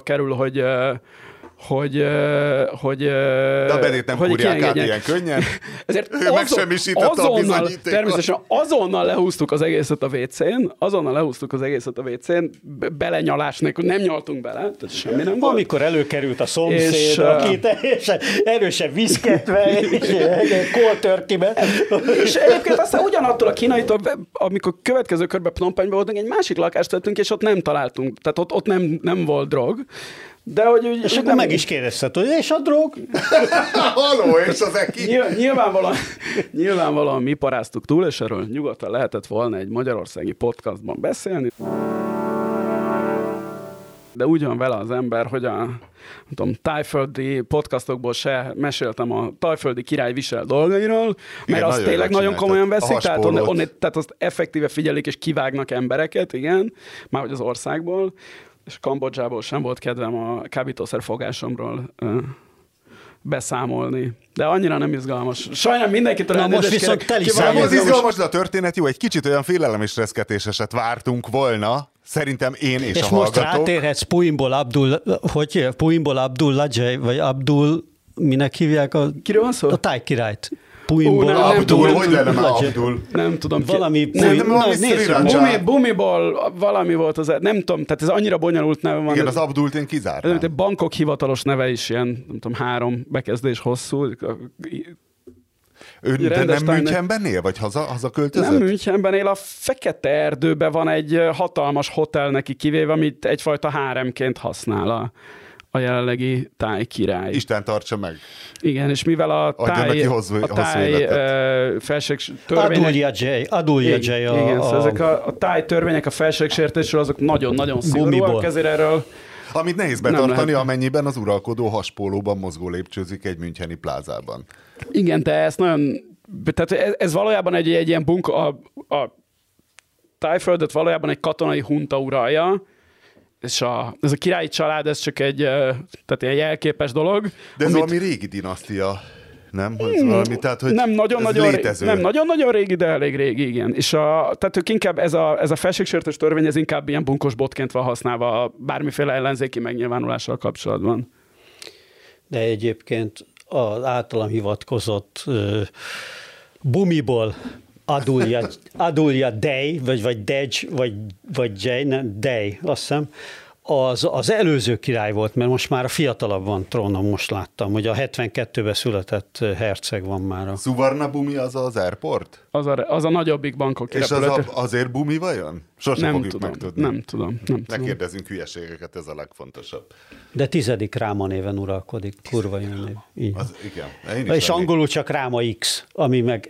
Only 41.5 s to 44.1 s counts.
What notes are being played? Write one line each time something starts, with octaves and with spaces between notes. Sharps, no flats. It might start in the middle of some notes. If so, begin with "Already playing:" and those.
A2 D3 F#3 G3 A3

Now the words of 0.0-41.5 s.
kerül, hogy hogy, hogy, De a bedét nem hogy kúrják át ilyen könnyen. Ezért Ő megsemmisítette a azonnal, bizonyítékot. természetesen azonnal lehúztuk az egészet a WC-n, azonnal lehúztuk az egészet a WC-n, be- belenyalás nélkül, nem nyaltunk bele, tehát semmi nem volt. Amikor előkerült a szomszéd, És, aki teljesen erősen viszketve, és koltörkibe. És egyébként aztán ugyanattól a kínaitól, amikor következő körben Phnom Penhbe voltunk, egy másik lakást tettünk, és ott nem találtunk, tehát ott, ott nem, nem volt drog. De hogy És úgy akkor meg is kérdezted, hogy és a drog? Haló, és az eki? Nyilván, nyilvánvalóan, nyilvánvalóan mi paráztuk túl, és erről nyugodtan lehetett volna egy magyarországi podcastban beszélni,